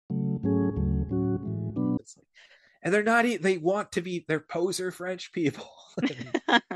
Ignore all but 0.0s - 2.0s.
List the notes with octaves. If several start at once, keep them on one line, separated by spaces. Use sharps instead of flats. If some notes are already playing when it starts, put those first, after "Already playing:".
C#3 F#3 A3
G#2 F#3 A3 C#4 G#4
D2 C#3 F#3 A3
A2 F#3 C#4 F#4
A2 E3 G#3
B2 F#3 B3 D4